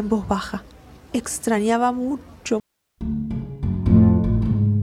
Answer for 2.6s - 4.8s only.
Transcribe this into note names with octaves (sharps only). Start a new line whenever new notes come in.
D2
C#3
F#2
F2 A2
A1
G#2 C#3